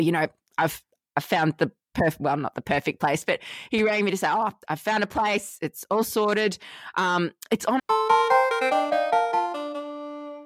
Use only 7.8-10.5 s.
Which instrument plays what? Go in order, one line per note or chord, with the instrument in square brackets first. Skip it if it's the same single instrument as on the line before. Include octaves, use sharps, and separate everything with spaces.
[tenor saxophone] A4 [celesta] A5 C6
[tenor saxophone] A#4 [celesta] A5 C6
[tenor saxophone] C5 [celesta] G5 A#5
[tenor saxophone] A#4
C4
[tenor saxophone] D4 [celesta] D#5 G5
[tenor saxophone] D#4 [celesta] D5 F5
[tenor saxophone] A#4 [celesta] F5 A5
[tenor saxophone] F4 [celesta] F5 A5
[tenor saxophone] D4
D4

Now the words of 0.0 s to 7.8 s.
you know, I've I found the perfect, well, not the perfect place, but he rang me to say, oh, I found a place. It's all sorted. Um, it's on